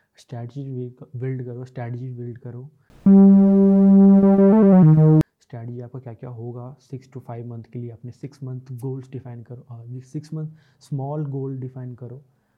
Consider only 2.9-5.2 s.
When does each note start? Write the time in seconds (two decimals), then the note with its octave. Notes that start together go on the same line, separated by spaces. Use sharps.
3.06 G3
4.23 G3
4.38 G3
4.53 A3
4.62 G3
4.72 F#3
4.83 D#3
4.97 D#3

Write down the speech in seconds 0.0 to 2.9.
स्ट्रैटी बिल्ड करो स्ट्रैटी बिल्ड करो